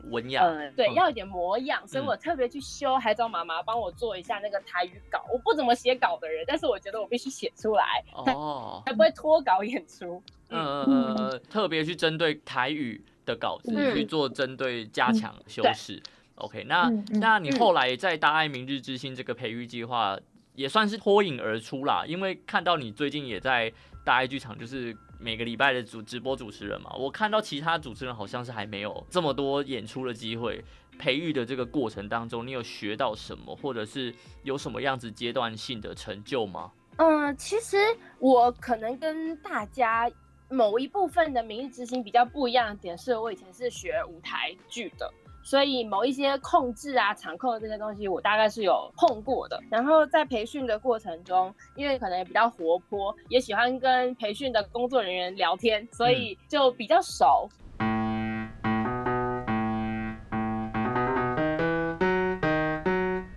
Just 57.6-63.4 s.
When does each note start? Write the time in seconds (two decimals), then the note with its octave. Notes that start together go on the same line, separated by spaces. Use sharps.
57.80 A2
58.64 A2
58.85 B2
59.06 B2
59.48 A2
60.32 A2
60.74 A2
60.85 B2
60.95 B2
61.07 C3
61.16 B2
61.37 D#3
61.59 E3
62.01 F#3
62.43 D#3
62.86 F#3